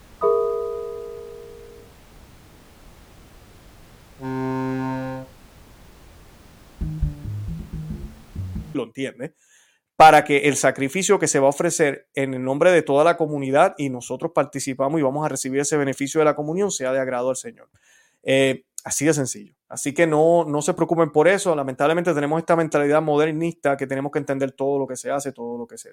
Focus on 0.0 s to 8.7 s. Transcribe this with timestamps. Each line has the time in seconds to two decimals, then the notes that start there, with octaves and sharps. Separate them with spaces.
0.21 G#4 A#4 E5 B5 D#6
4.21 C3
6.81 D#3
7.02 D3
7.24 G#2
7.48 E3
7.59 C#4
7.73 D#3
7.90 C#2
8.03 A3
8.36 F#2
8.55 D#3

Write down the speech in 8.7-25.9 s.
lo entiende, para que el sacrificio que se va a ofrecer en el nombre de toda la comunidad y nosotros participamos y vamos a recibir ese beneficio de la comunión sea de agrado al Señor. Eh, así de sencillo. Así que no, no se preocupen por eso. Lamentablemente tenemos esta mentalidad modernista que tenemos que entender todo lo que se hace, todo lo que se